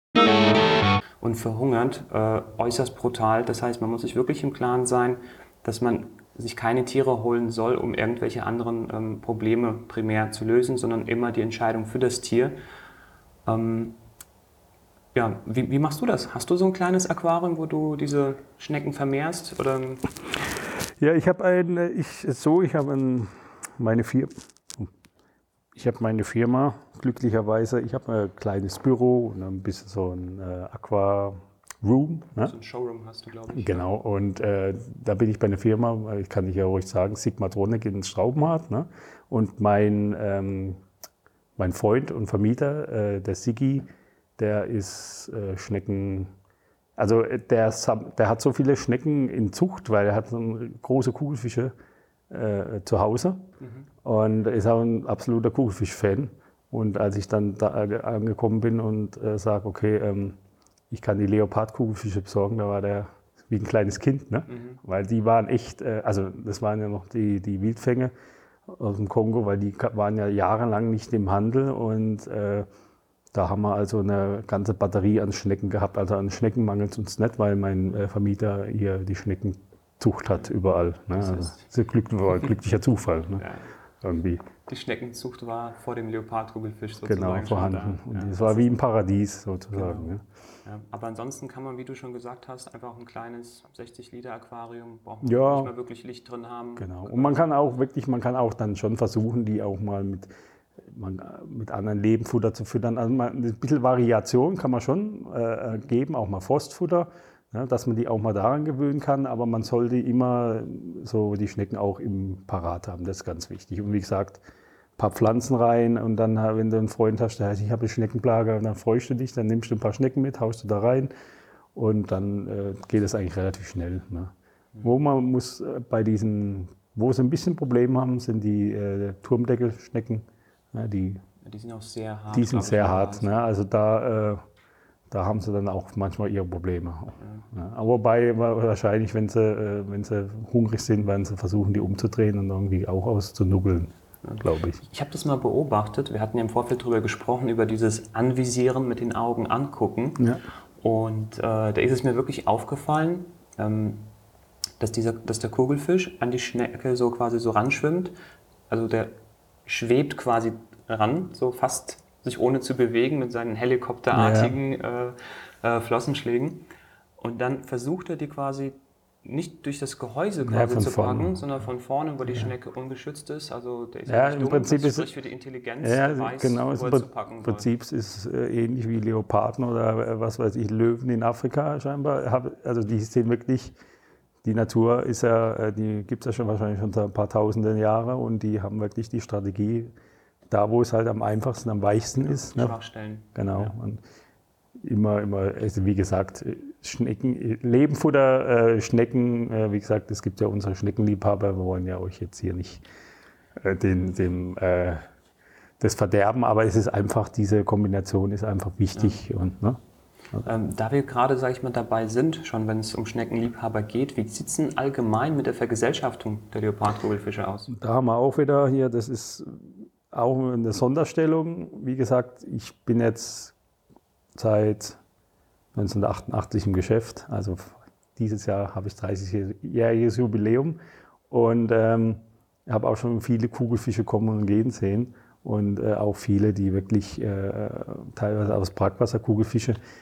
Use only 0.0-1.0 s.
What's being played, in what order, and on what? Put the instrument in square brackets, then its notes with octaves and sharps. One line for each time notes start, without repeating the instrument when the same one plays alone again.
[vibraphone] G#3 E4 G#4 [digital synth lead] A#3 [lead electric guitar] D#4 [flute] E6
[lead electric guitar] G#2 C#5 [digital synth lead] A3 [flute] F#5
[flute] D#4
[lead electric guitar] G4 C#5 [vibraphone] A5
[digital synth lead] A3
[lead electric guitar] G2 [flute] F#5 [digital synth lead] C#6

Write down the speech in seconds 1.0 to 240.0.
und verhungert äh, äußerst brutal. Das heißt, man muss sich wirklich im Klaren sein, dass man sich keine Tiere holen soll, um irgendwelche anderen ähm, Probleme primär zu lösen, sondern immer die Entscheidung für das Tier. Ähm, ja, wie, wie, machst du das? Hast du so ein kleines Aquarium, wo du diese Schnecken vermehrst? Oder? Ja, ich habe ein, ich so, ich habe ein meine Firma. Ich habe meine Firma glücklicherweise. Ich habe ein kleines Büro und ein bisschen so ein äh, Aqua Room. Ne? So ein Showroom hast du, glaube ich. Genau, und äh, da bin ich bei einer Firma, ich kann dich ja ruhig sagen, Sigmatronic in Straubenhardt. Ne? Und mein, ähm, mein Freund und Vermieter, äh, der Sigi, der ist äh, Schnecken, also äh, der, der hat so viele Schnecken in Zucht, weil er hat so große Kugelfische äh, zu Hause mhm. und ist auch ein absoluter Kugelfisch-Fan. Und als ich dann da angekommen bin und äh, sage, okay, ähm, ich kann die Leopard-Kugelfische besorgen, da war der wie ein kleines Kind, ne? Mhm. weil die waren echt, äh, also das waren ja noch die, die Wildfänge aus dem Kongo, weil die waren ja jahrelang nicht im Handel und äh, da haben wir also eine ganze Batterie an Schnecken gehabt. Also an Schnecken mangelt es uns nicht, weil mein äh, Vermieter hier die Schnecken Zucht hat überall. Ne? Das, also, ist ein Glück, glücklicher Zufall. Ne? Ja. Irgendwie. Die Schneckenzucht war vor dem Leopardkugelfisch sozusagen. Genau, vorhanden. Und ja, es war wie im Paradies sozusagen. Genau. Ja. aber ansonsten kann man, wie du schon gesagt hast, einfach ein kleines 60 Liter Aquarium, braucht man ja, nicht mehr wirklich Licht drin haben. Genau. Und man kann auch wirklich, man kann auch dann schon versuchen, die auch mal mit, man, mit anderen Lebenfutter zu füttern. Also man, ein bisschen Variation kann man schon äh, geben, auch mal Forstfutter ja, dass man die auch mal daran gewöhnen kann, aber man sollte immer so die Schnecken auch im Parat haben, das ist ganz wichtig. Und wie gesagt, ein paar Pflanzen rein und dann, wenn du einen Freund hast, der heißt, ich habe eine Schneckenplage, und dann freust du dich, dann nimmst du ein paar Schnecken mit, haust du da rein und dann äh, geht es eigentlich relativ schnell. Ne? Mhm. Wo man muss äh, bei diesen, wo sie ein bisschen Probleme haben, sind die äh, Turmdeckelschnecken. Ja, die, die sind auch sehr hart. Die sind sehr hart. Ne? Also da äh, da haben sie dann auch manchmal ihre Probleme. Ja. Aber wobei wahrscheinlich, wenn sie, äh, wenn sie hungrig sind, werden sie versuchen, die umzudrehen und irgendwie auch auszunubbeln, glaube ich. Ich habe das mal beobachtet. Wir hatten ja im Vorfeld darüber gesprochen, über dieses Anvisieren mit den Augen angucken. Ja. Und äh, da ist es mir wirklich aufgefallen, ähm, dass, dieser, dass der Kugelfisch an die Schnecke so quasi so ranschwimmt. Also der schwebt quasi ran, so fast sich ohne zu bewegen mit seinen helikopterartigen ja. äh, äh, Flossenschlägen. Und dann versucht er die quasi nicht durch das Gehäuse quasi ja, zu packen, sondern von vorne, wo die Schnecke ungeschützt ist. Also der ist ja, im dumm, Prinzip ist für die Intelligenz ja, weiß, genau, wo er zu packen Prinzip soll. ist äh, ähnlich wie Leoparden oder äh, was weiß ich, Löwen in Afrika scheinbar. Also die sind wirklich, die Natur ist ja, äh, die gibt es ja schon wahrscheinlich schon ein paar tausende Jahre und die haben wirklich die Strategie, da, wo es halt am einfachsten, am weichsten ist. Ne? Schwachstellen. Genau. Ja. Und immer, immer, also wie gesagt, Schnecken, Lebenfutter, äh, Schnecken, äh, wie gesagt, es gibt ja unsere Schneckenliebhaber, wir wollen ja euch jetzt hier nicht äh, den, dem, äh, das verderben, aber es ist einfach, diese Kombination ist einfach wichtig. Ja. Und, ne? Ähm, da wir gerade, sage ich mal, dabei sind, schon wenn es um Schneckenliebhaber geht, wie sieht es denn allgemein mit der Vergesellschaftung der Leopardkugelfische aus? Da haben wir auch wieder hier, das ist auch eine Sonderstellung. Wie gesagt, ich bin jetzt seit 1988 im Geschäft, also dieses Jahr habe ich 30-jähriges Jubiläum und ähm, habe auch schon viele Kugelfische kommen und gehen sehen und äh, auch viele, die wirklich äh, teilweise aus Brackwasserkugelfische,